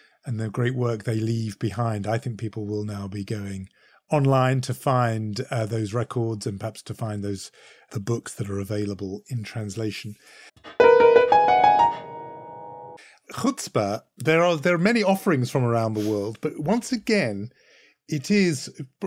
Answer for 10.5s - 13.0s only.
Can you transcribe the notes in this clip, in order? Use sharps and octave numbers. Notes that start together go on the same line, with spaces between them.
B4
A#4
A#4
B4
G#5
F#5
G#5
A#5